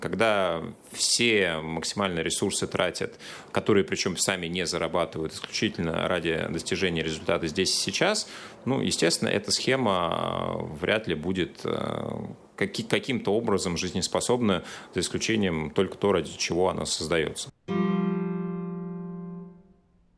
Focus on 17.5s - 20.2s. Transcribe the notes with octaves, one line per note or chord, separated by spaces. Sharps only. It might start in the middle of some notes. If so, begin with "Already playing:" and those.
F3 G3